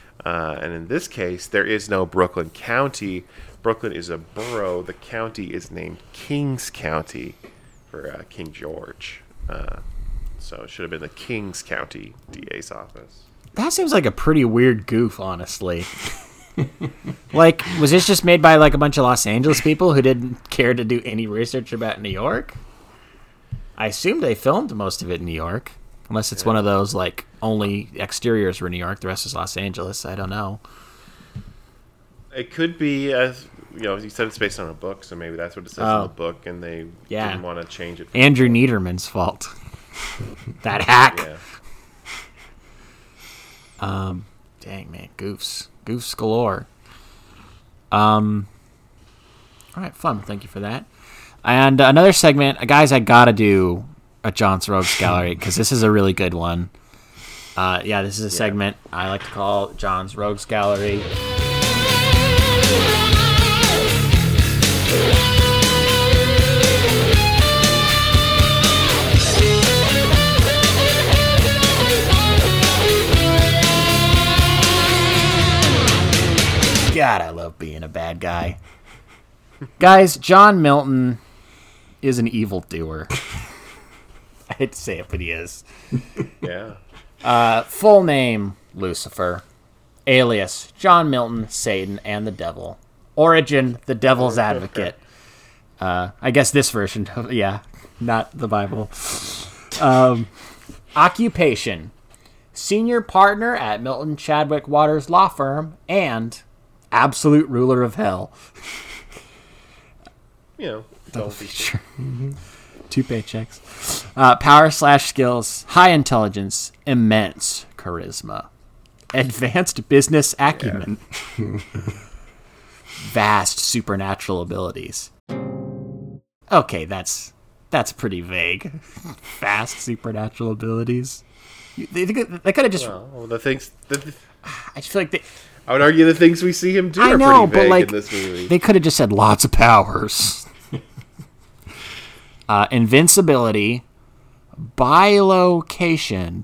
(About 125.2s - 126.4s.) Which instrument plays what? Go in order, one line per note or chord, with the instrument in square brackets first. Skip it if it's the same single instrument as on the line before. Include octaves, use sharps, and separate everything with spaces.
[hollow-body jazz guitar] D2 A#2 C#3 G3 C4